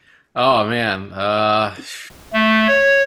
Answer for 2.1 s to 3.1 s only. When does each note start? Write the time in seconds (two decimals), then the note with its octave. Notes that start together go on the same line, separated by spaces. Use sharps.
2.33 A3
2.67 C#5